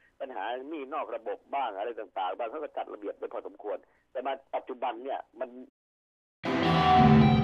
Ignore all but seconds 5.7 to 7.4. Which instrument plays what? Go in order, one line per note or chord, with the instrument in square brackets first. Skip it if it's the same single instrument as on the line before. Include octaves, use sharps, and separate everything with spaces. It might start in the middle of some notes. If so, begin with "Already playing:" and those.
[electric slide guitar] B3 C4 E4 [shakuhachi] G4
[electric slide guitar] E2 G4 [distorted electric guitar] E3 E5 [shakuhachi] F#5
[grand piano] D1 C2 [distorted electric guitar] A3
[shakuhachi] G#4 [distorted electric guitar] G5